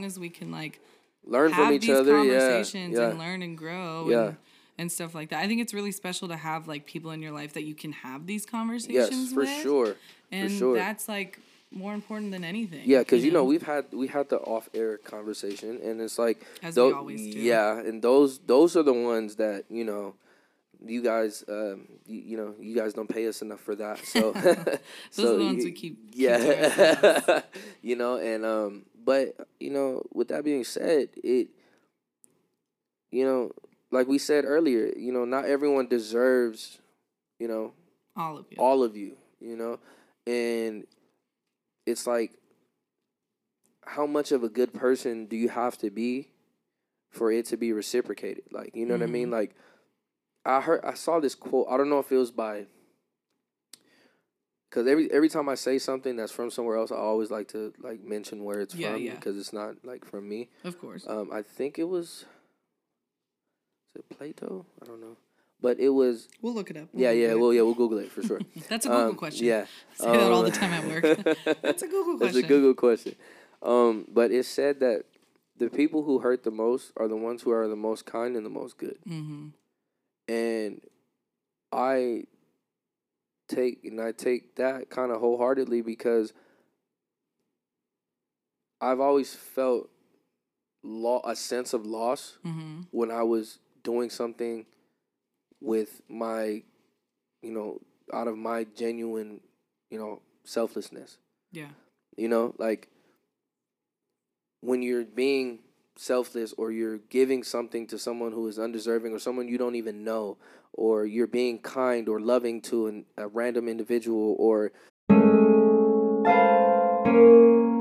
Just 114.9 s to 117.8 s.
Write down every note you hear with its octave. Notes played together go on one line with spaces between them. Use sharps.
G#3 A3 C#4
B4 C5 F5 A5
A#3 C#4 C#5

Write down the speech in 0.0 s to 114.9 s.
as we can like learn from each other. Yeah, yeah. and learn and grow Yeah. and, and stuff like that. I think it's really special to have like people in your life that you can have these conversations. Yes, for with. sure. And for sure. that's like more important than anything. Yeah, because you know we've had we had the off air conversation, and it's like As we always do. Yeah, and those those are the ones that you know, you guys, um, you, you know, you guys don't pay us enough for that. So Those are the ones you- we keep- keep Yeah, you know, and um, but you know, with that being said, it, you know, like we said earlier, you know, not everyone deserves, you know, all of you. all of you, you know? And it's like how much of a good person do you have to be for it to be reciprocated? Like, you know what I mean? Like I heard I saw this quote. I don't know if it was by cuz every every time I say something that's from somewhere else, I always like to like mention where it's Yeah, from yeah. because it's not like from me. of course. Um I think it was is it Plato? I don't know. But it was we'll look it up. We'll yeah, yeah, well, yeah, we'll Google it for sure. That's a Google Um, question. Yeah. Say that all the Um, time at work. That's a Google That's question. a Google question. Um, but it said that the people who hurt the most are the ones who are the most kind and the most good. Mm-hmm. And I take and I take that kind of wholeheartedly because I've always felt lo- a sense of loss Mm-hmm. when I was doing something with my, you know, out of my genuine, you know, selflessness. Yeah. You know, like when you're being selfless or you're giving something to someone who is undeserving or someone you don't even know, or you're being kind or loving to an, a random individual, or